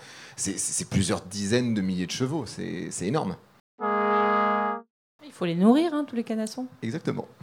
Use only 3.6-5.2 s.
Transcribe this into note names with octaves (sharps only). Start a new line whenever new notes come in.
G#3 A#3 G#4